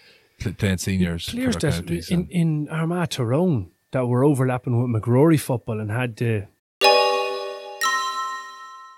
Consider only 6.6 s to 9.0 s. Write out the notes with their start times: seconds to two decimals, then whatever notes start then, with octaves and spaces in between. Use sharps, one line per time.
6.81 G4 B4 D5 D#5 G#5 C#6
7.81 C6 E6 A#6